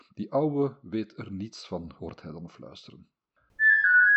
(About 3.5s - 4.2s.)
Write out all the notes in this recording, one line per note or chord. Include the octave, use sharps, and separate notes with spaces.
A6
G#6
F#6
G#6